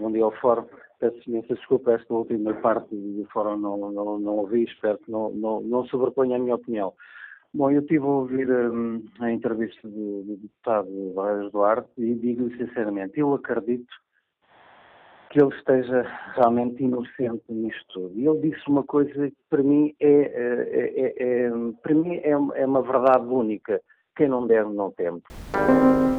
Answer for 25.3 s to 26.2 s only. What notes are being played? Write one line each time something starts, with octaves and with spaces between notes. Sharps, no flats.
G#1 G3
C4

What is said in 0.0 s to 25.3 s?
Bom dia ao Fórum. Peço imensa desculpa, esta última parte do Fórum não, não, não ouvi, espero que não, não, não sobreponha a minha opinião. Bom, eu estive a ouvir um, a entrevista do, do deputado Barreiros Duarte e digo-lhe sinceramente, eu acredito que ele esteja realmente inocente nisto tudo. E ele disse uma coisa que para mim é, é, é, é para mim é, é, uma verdade única. Quem não deve, não teme.